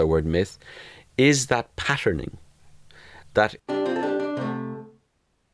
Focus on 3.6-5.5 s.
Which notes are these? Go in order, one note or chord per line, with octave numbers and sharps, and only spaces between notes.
D4 G4
C4 F4
A4
D4 G4
D4
C3 A3 C4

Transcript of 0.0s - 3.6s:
our word myth, is that patterning, that